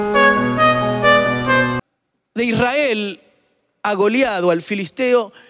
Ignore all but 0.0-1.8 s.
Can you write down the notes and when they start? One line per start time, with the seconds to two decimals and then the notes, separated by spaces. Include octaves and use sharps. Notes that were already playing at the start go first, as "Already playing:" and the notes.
Already playing: G#3
0.14 B3 C#5
0.36 B2
0.58 B2 D#5
0.81 G#3
1.03 B3 D5
1.25 B2
1.47 B2 C5